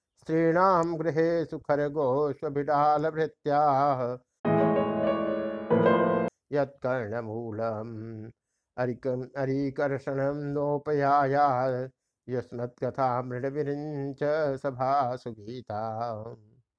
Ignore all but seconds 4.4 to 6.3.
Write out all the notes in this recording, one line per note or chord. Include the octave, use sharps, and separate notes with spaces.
A2 E3 G#3 D#5
C#5
C#5
D5
C#5
A2 F3 A#3 B4
C5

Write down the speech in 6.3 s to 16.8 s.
यत्कर्णमूलम् अरिकर्षणं नोपयाया युष्मत्कथा मृडविरिञ्च सभा सुगीता